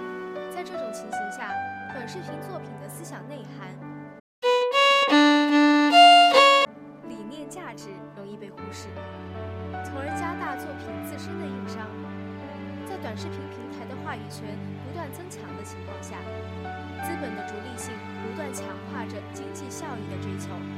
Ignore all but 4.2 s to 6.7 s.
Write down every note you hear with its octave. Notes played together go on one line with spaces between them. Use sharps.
B4
C#5
D4
D4
F5
C#5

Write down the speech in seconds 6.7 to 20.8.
理念价值容易被忽视，从而加大作品自身的硬伤。在短视频平台的话语权不断增强的情况下，资本的逐利性不断强化着经济效益的追求，